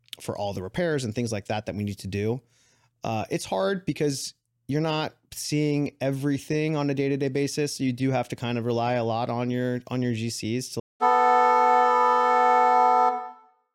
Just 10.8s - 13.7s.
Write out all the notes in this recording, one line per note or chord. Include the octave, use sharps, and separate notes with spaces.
B3 A4